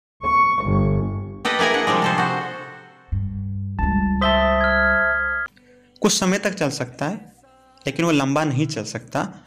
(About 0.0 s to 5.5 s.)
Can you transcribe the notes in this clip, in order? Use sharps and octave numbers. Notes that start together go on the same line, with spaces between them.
C#6
G1
G4 A4 B4 D#5
A#3 E4 G#4 A#4 G#5
D4 F#5
C3 F3 G3 G#3
C3 A4 C5
F#4 C5
G2
C#2 G3 A5
C5 E5 A5 D#6 B6 G7
F6 G#6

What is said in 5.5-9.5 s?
कुछ समय तक चल सकता है, लेकिन वो लंबा नहीं चल सकता